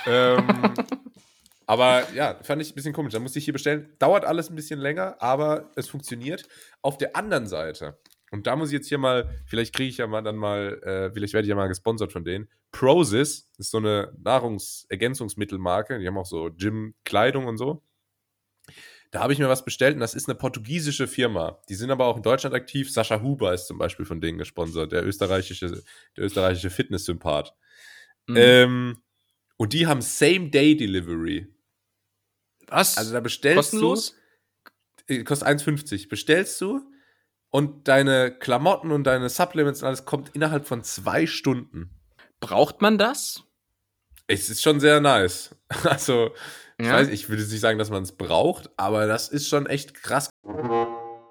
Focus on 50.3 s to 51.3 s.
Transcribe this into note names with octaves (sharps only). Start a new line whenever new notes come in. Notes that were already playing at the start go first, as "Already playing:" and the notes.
G#2
F#2
D#3
B2
A#2